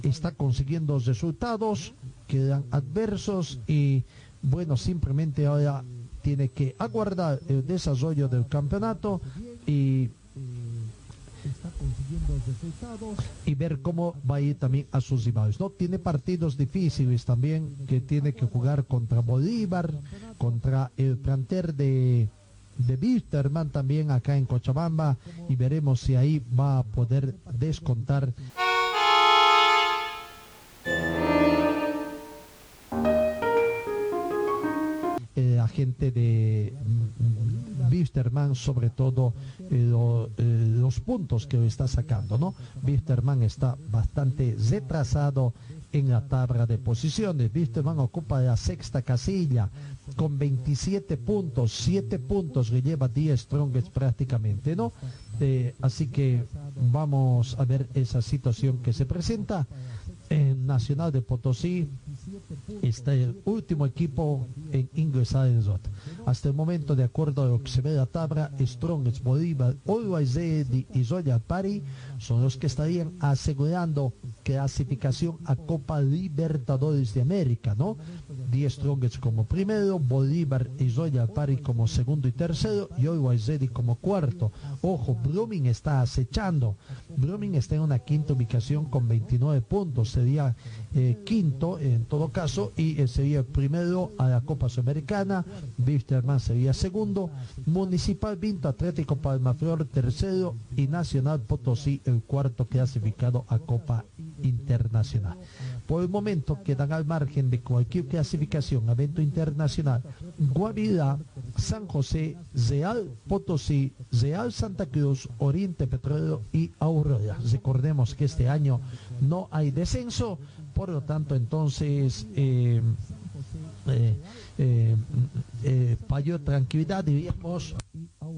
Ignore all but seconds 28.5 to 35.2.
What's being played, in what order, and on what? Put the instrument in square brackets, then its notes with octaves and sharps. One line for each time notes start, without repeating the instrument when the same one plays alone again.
[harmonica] F#4 A#4
F4 G#4 A4
[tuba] E2 [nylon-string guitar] C#3 F3 [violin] A6
[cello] D4 [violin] D#4 A4
[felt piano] D#2
D#5
A#4
D7
G#4
F4
G#4
C#6
D#4
F4